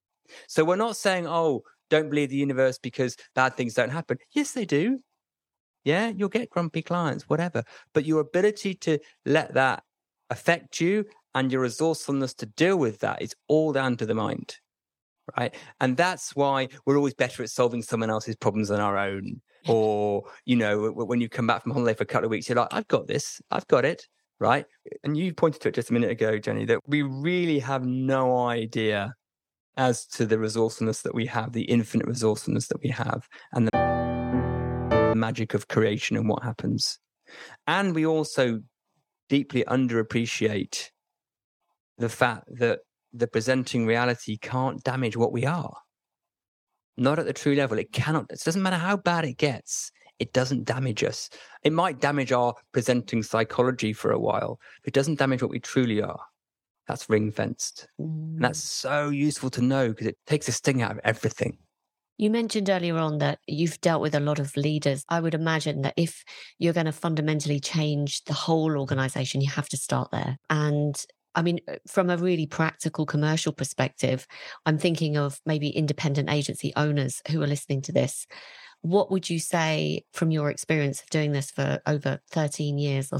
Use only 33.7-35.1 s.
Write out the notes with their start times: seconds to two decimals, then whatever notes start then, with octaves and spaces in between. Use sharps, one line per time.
33.73 E2 B2 D5 G5
34.32 E2 B2
34.91 A2 E3 A4 D5